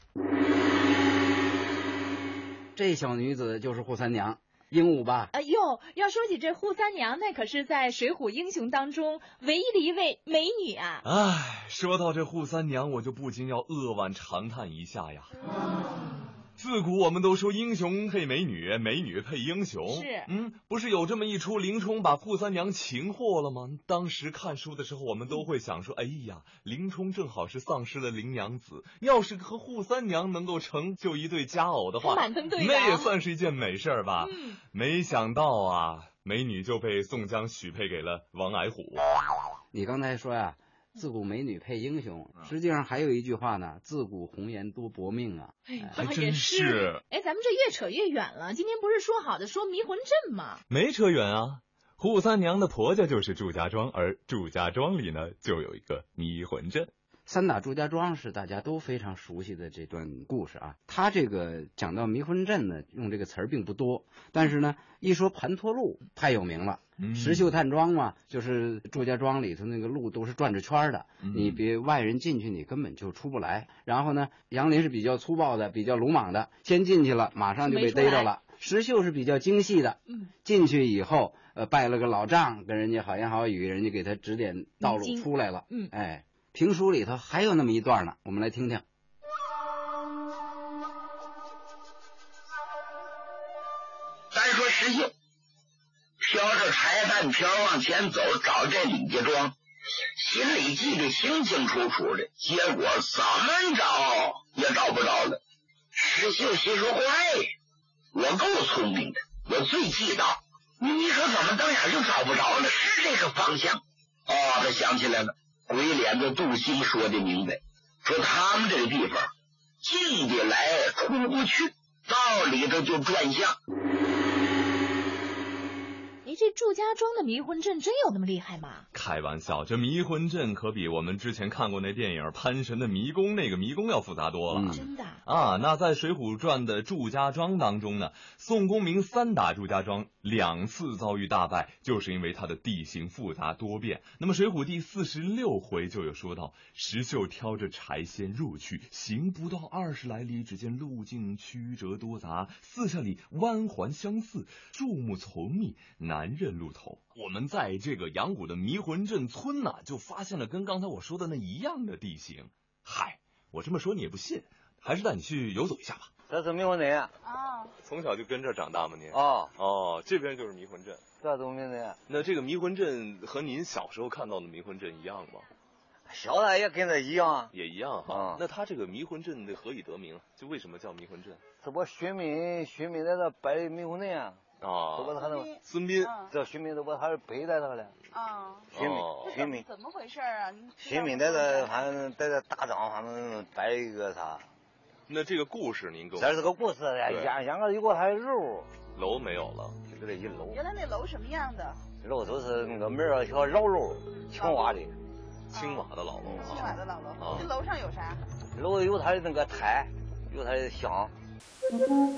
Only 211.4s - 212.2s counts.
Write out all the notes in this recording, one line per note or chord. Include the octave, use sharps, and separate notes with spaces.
C5
A#3
C5
C#4